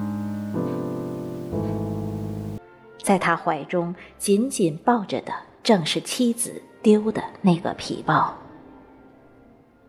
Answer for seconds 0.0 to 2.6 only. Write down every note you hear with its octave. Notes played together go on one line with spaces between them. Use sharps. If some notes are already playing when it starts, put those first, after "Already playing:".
Already playing: G#2 G#3 D4
C3 F3 B3 D4 A4
G#1 G#2 E3 A3